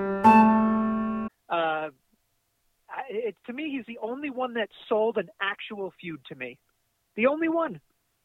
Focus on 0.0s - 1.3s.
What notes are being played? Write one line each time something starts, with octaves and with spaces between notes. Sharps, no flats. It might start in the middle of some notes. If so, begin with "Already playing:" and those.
Already playing: G3
A3 A5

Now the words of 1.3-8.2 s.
Uh, I- it, to me, he's the only one that sold an actual feud to me. The only one.